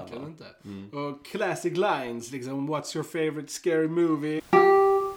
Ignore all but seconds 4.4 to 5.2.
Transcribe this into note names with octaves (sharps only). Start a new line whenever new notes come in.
G4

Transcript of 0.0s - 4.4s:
Verkligen inte. Mm. Och classic lines, liksom What's your favorite scary movie?